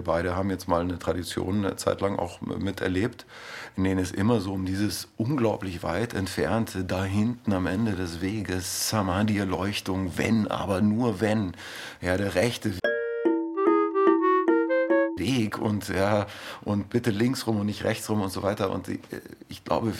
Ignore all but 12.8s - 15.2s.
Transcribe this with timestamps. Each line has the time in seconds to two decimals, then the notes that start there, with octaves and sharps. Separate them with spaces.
12.84 A#4 D5
13.25 E4
13.57 G4
13.66 E4 G#4
13.94 G4
14.07 E4
14.21 F#4
14.48 E4 A#4
14.69 C5
14.89 E4 C#5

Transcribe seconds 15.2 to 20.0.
Weg und ja, und bitte links rum und nicht rechts rum und so weiter. Und ich, ich glaube,